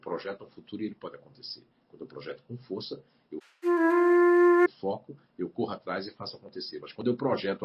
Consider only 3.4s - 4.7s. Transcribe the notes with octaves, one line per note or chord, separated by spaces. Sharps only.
F4
E4
F4